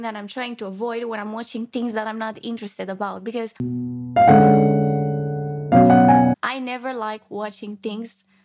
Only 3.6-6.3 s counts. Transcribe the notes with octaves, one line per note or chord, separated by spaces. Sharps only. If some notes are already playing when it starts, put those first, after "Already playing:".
Already playing: B2
F5
D3 G#3 C#4 F#5
B2 F#3 C#4 F5
F#5
G#5